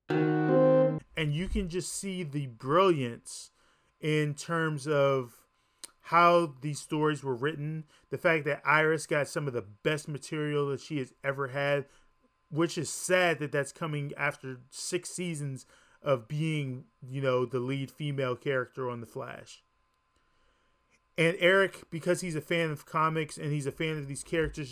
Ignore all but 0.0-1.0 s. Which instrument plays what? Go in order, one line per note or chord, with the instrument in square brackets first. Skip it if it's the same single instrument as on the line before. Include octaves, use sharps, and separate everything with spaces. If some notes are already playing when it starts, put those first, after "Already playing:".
[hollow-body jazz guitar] D#3 [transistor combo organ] F#4
[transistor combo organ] C4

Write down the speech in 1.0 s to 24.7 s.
and you can just see the brilliance in terms of how these stories were written. The fact that Iris got some of the best material that she has ever had which is sad that that's coming after six seasons of being, you know, the lead female character on The Flash. And Eric, because he's a fan of comics and he's a fan of these characters,